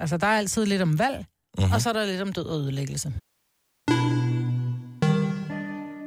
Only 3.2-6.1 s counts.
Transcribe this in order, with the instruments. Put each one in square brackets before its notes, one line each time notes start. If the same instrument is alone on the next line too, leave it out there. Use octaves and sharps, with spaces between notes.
[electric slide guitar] B2 [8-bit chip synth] D4 E4
[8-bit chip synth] D#3 [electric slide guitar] G3
[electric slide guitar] D4 D5 D#5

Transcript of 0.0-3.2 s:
Altså, der er altid lidt om valg, Mhm. mm-hmm. og så er der lidt om død og ødelæggelse.